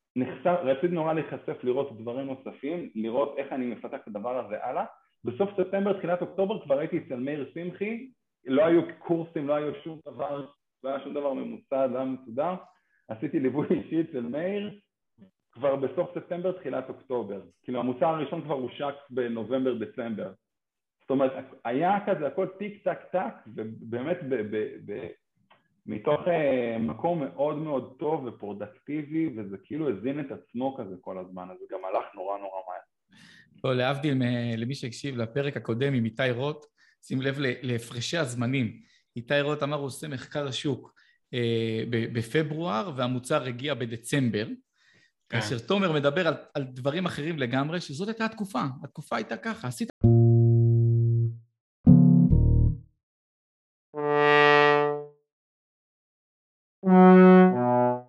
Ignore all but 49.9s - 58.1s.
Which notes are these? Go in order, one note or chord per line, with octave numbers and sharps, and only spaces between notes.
A#2
C#3 F3 B3
D#1 D#3
D3
F#3
B2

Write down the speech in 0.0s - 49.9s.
רציתי נורא להיחשף לראות דברים נוספים, לראות איך אני מפתח את הדבר הזה הלאה. בסוף ספטמבר, תחילת אוקטובר, כבר הייתי אצל מאיר שמחי, לא היו קורסים, לא היו שום דבר, לא היה שום דבר ממוסד, לא היה מסודר. עשיתי ליווי אישי אצל מאיר, כבר בסוף ספטמבר, תחילת אוקטובר. כאילו המוצר הראשון כבר הושק בנובמבר-דצמבר. זאת אומרת, היה כזה הכל טיק טק טק, ובאמת ב- ב- ב- מתוך uh, מקום מאוד מאוד טוב ופרודקטיבי, וזה כאילו הזין את עצמו כזה כל הזמן, אז זה גם הלך נורא נורא מהר. לא, להבדיל למי שהקשיב לפרק הקודם עם איתי רוט, שים לב להפרשי הזמנים. איתי רוט אמר הוא עושה מחקר השוק אה, בפברואר והמוצר הגיע בדצמבר, כן. כאשר תומר מדבר על, על דברים אחרים לגמרי, שזאת הייתה התקופה, התקופה הייתה ככה, עשית